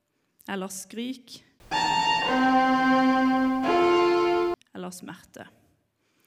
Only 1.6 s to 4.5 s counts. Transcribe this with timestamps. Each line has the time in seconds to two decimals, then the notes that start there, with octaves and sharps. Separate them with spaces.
1.72 A5 A#5
2.25 C4 C5
3.63 F4 A4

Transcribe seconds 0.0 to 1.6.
eller skrik